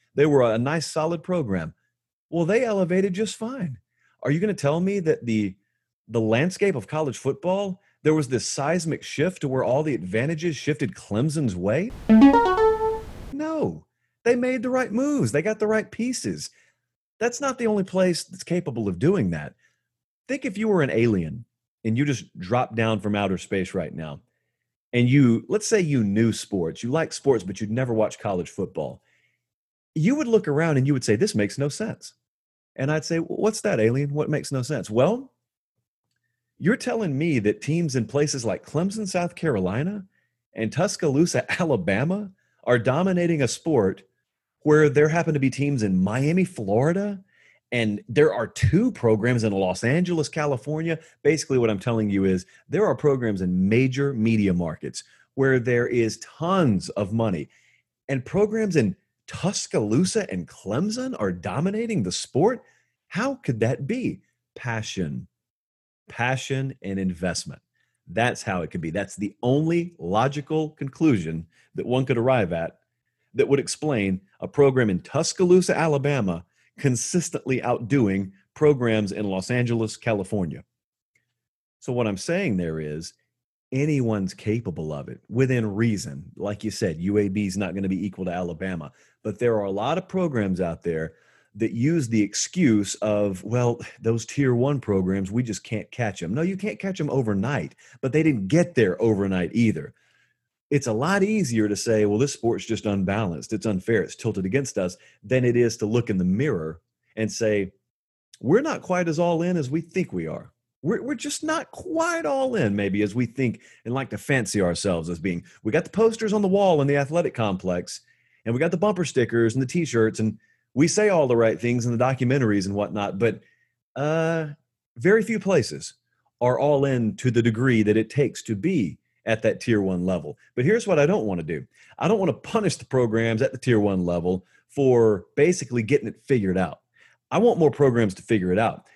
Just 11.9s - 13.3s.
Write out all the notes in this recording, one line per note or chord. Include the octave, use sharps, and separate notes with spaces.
A3
C#4
A#4
F#4
A4